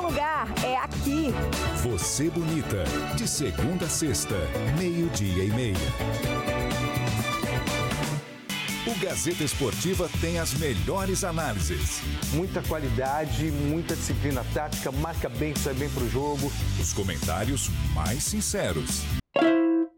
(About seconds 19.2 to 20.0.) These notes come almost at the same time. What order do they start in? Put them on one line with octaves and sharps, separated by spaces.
C#5 F5 E4 E5 C5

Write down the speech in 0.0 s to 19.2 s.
lugar é aqui. Você Bonita, de segunda a sexta, meio-dia e meia. O Gazeta Esportiva tem as melhores análises. Muita qualidade, muita disciplina tática, marca bem, sai bem pro jogo. Os comentários mais sinceros.